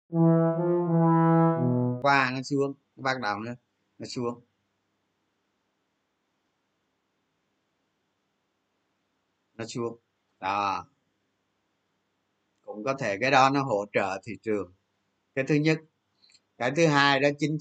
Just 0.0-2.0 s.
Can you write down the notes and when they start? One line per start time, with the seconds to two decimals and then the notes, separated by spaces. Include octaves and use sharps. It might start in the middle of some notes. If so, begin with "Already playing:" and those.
0.13 E3
0.55 F3
0.88 E3
1.57 B2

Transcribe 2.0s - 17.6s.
qua, nó xuống, nó bắt đầu nó nó xuống. Nó xuống. Đó. Cũng có thể cái đó nó hỗ trợ thị trường. Cái thứ nhất. Cái thứ hai đó, chính